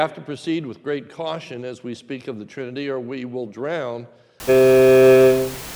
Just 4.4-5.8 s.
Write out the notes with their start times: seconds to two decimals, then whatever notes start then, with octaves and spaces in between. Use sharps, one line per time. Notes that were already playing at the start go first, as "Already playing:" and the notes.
4.49 C3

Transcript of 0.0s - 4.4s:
have to proceed with great caution as we speak of the Trinity, or we will drown